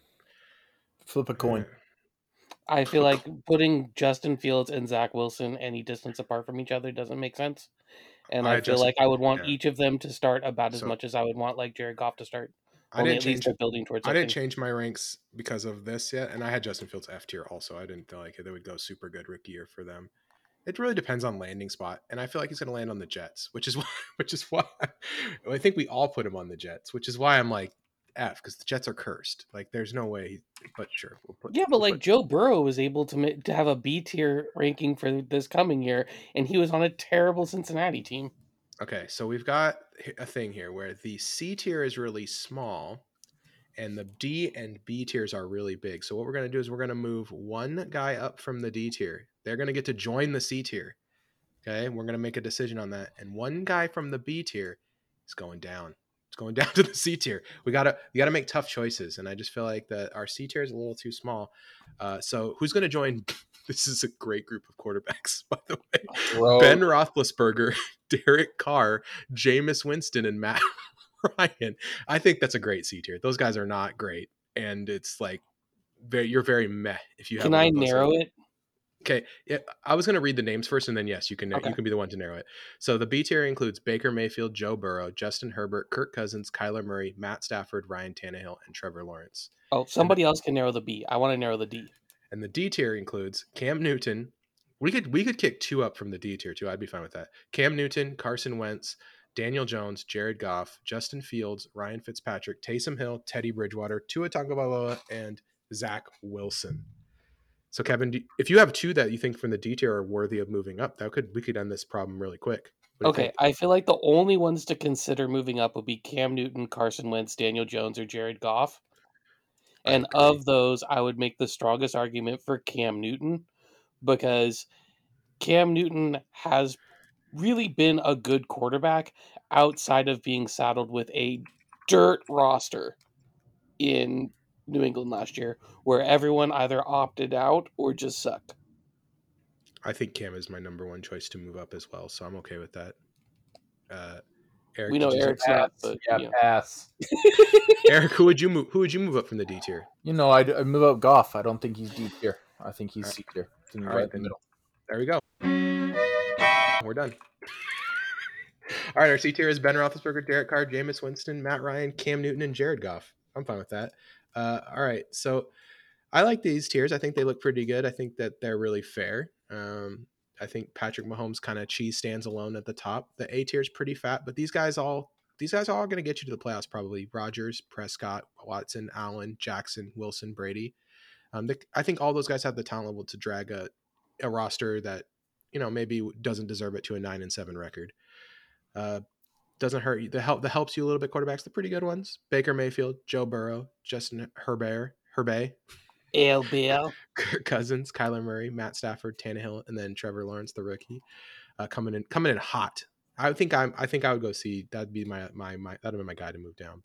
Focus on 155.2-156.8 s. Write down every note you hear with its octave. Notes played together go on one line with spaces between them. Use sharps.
F#3 C#4
B4 D#5
D#5 E5 G5 B5 C#6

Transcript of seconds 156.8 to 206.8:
We're done. All right, our C tier is Ben Roethlisberger, Derek Carr, Jameis Winston, Matt Ryan, Cam Newton, and Jared Goff. I'm fine with that. Uh, all right, so I like these tiers. I think they look pretty good. I think that they're really fair. Um, I think Patrick Mahomes kind of cheese stands alone at the top. The A tier is pretty fat, but these guys all these guys are all going to get you to the playoffs probably. Rodgers, Prescott, Watson, Allen, Jackson, Wilson, Brady. Um, the, I think all those guys have the talent level to drag a, a roster that you know maybe doesn't deserve it to a nine and seven record. Uh, doesn't hurt you. The help that helps you a little bit. Quarterbacks, the pretty good ones: Baker Mayfield, Joe Burrow, Justin Herbert, Herbert, LBL. Kirk Cousins, Kyler Murray, Matt Stafford, Tannehill, and then Trevor Lawrence, the rookie, uh, coming in coming in hot. I think I'm. I think I would go see. That'd be my my my. That'd be my guy to move down.